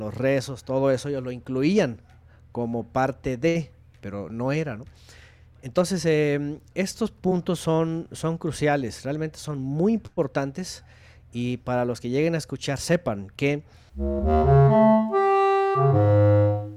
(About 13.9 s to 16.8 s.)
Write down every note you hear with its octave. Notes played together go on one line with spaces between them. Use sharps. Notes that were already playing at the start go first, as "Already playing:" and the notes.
C#2
D#2
C#3
A3
G4
C#3
G#2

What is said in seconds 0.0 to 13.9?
los rezos, todo eso ellos lo incluían como parte de, pero no era. Entonces, em, estos puntos son, son cruciales, realmente son muy importantes y para los que lleguen a escuchar sepan que